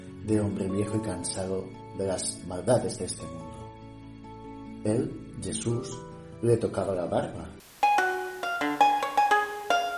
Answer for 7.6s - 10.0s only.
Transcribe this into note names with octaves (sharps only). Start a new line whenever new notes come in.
G#5
F#4
F5
D3
G#5
C#5
G#5
G#4
F5